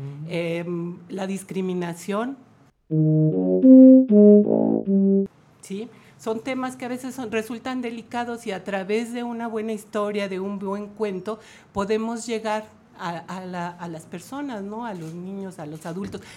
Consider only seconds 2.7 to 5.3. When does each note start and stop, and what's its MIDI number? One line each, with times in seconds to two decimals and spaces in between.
2.91 3.28 51
3.32 3.56 42
3.63 3.99 60
4.09 4.37 56
4.43 4.74 33
4.86 5.20 55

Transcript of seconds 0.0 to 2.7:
em, la discriminación,